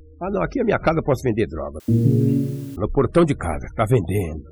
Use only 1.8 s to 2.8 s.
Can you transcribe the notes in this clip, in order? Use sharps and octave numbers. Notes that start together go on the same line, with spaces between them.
A#2
C#3